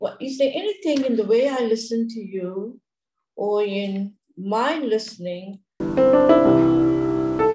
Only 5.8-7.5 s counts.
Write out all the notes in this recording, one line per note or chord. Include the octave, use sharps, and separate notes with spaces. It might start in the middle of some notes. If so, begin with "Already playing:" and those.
Already playing: G1 G2 E3
C4
D4
E4
C2 C3 E3
A4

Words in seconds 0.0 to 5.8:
What is there anything in the way I listen to you or in my listening